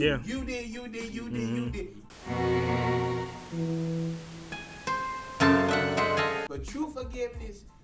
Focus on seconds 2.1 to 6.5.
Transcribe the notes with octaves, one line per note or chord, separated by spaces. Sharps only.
F2 B2 F#4 A#4
E3
G#5
C5
F#2 C#3 A4 C5 A5
D4 E5 F#5
G#3 C5 E5 F#5
A4 D#5 F5 G#5